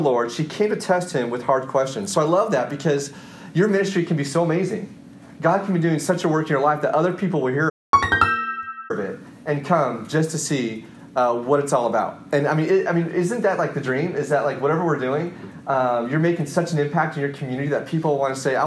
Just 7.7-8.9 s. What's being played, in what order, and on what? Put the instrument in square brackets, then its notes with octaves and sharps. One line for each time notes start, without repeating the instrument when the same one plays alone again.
[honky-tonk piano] C#6
A#6
G6
E6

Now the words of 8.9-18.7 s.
of it and come just to see uh, what it's all about. And I mean, it, I mean, isn't that like the dream? Is that like whatever we're doing, um, you're making such an impact in your community that people want to say, I